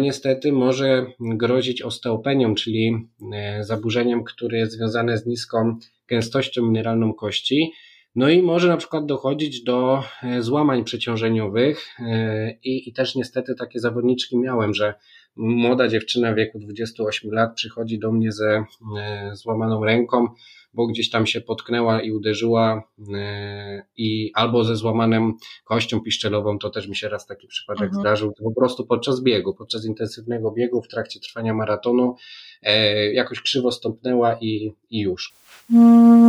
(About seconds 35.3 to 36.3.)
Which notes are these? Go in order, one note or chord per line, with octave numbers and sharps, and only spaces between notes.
A#3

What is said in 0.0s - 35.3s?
niestety może grozić osteopenią, czyli e, zaburzeniem, które jest związane z niską gęstością mineralną kości. No i może na przykład dochodzić do e, złamań przeciążeniowych e, i, i też niestety takie zawodniczki miałem, że młoda dziewczyna w wieku 28 lat przychodzi do mnie ze złamaną ręką, bo gdzieś tam się potknęła i uderzyła e, i albo ze złamanym kością piszczelową, to też mi się raz taki przypadek mhm. zdarzył, to po prostu podczas biegu, podczas intensywnego biegu w trakcie trwania maratonu e, jakoś krzywo stąpnęła i, i już